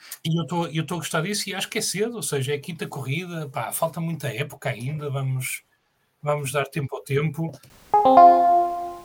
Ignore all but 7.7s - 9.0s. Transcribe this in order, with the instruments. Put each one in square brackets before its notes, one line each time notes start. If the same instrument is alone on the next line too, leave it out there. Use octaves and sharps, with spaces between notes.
[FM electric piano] G#4
C4
F4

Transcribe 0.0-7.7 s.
e eu estou eu a gostar disso e acho que é cedo, ou seja, é quinta corrida, pá, falta muita época ainda, vamos, vamos dar tempo ao tempo,